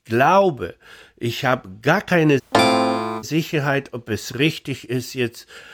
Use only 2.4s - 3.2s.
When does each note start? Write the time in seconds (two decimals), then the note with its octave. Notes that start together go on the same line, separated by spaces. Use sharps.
2.55 A2 C4 F4 D6